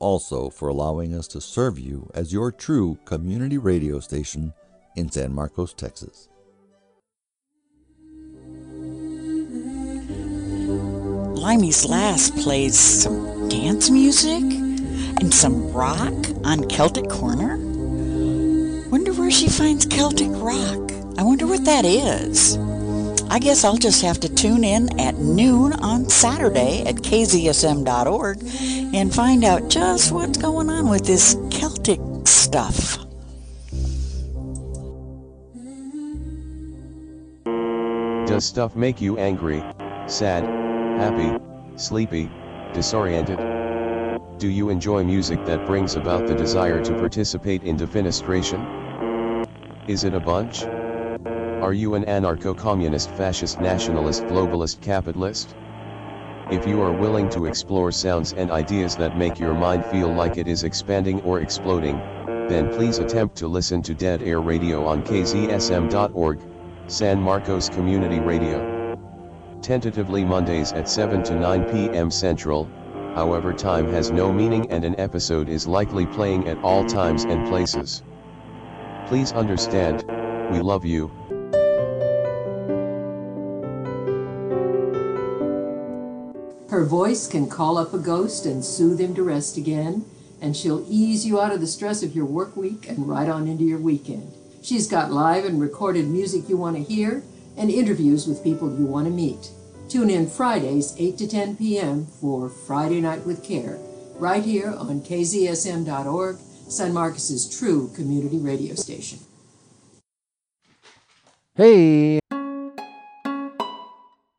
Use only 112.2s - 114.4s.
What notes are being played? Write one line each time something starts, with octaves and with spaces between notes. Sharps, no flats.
C#4
G#5
C#4
B5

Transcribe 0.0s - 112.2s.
also for allowing us to serve you as your true community radio station in San Marcos, Texas. Limey's Last plays some dance music and some rock on Celtic Corner. Wonder where she finds Celtic rock. I wonder what that is. I guess I'll just have to tune in at noon on Saturday at kzsm.org and find out just what's going on with this Celtic stuff. Does stuff make you angry, sad, happy, sleepy, disoriented? Do you enjoy music that brings about the desire to participate in defenestration? Is it a bunch? Are you an anarcho-communist fascist nationalist globalist capitalist? If you are willing to explore sounds and ideas that make your mind feel like it is expanding or exploding, then please attempt to listen to Dead Air Radio on kzsm.org, San Marcos Community Radio. Tentatively Mondays at 7 to 9 p.m. Central, however time has no meaning and an episode is likely playing at all times and places. Please understand, we love you. Her voice can call up a ghost and soothe him to rest again, and she'll ease you out of the stress of your work week and right on into your weekend. She's got live and recorded music you want to hear and interviews with people you want to meet. Tune in Fridays, 8 to 10 p.m. for Friday Night with Care, right here on kzsm.org, San Marcos's true community radio station. Hey,